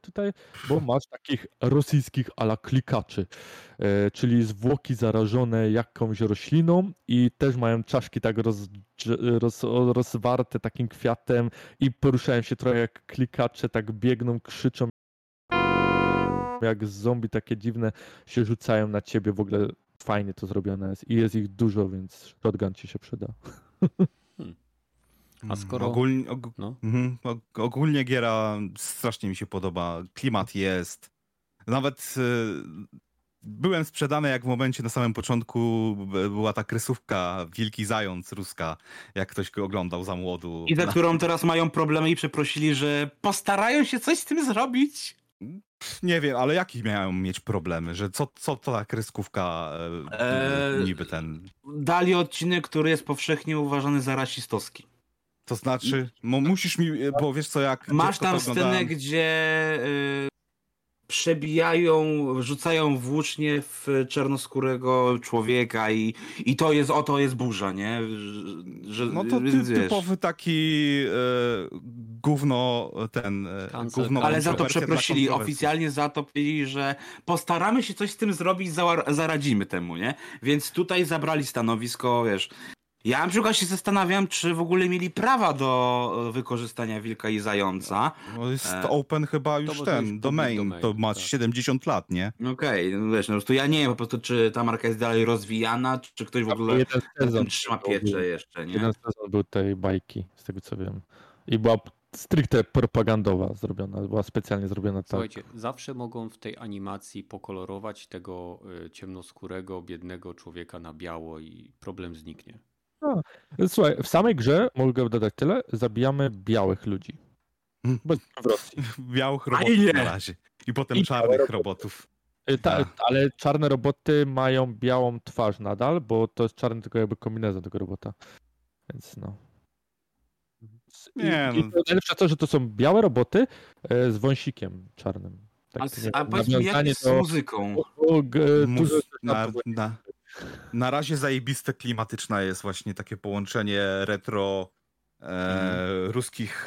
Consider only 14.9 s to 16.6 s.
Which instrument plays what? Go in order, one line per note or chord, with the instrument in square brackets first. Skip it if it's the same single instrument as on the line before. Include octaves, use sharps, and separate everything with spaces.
[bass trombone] F#1 [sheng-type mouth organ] B3 [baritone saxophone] F4